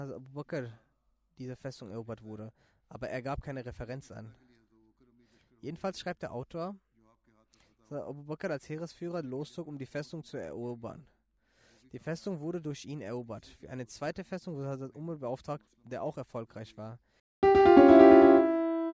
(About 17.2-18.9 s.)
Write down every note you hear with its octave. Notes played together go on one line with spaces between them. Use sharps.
G4
G4
F4
C#4
E4
G4
F4
E4